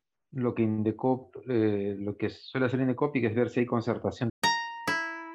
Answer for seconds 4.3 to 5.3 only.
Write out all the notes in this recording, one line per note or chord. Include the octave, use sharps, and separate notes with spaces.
A#5
E4